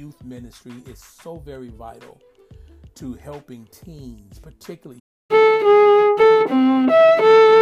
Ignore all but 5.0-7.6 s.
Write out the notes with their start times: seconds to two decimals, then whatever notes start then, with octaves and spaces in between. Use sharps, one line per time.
5.32 A4
5.65 G#4
6.18 A4
6.49 C4
6.91 E5
7.22 A4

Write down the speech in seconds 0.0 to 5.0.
youth ministry is so very vital to helping teens, particularly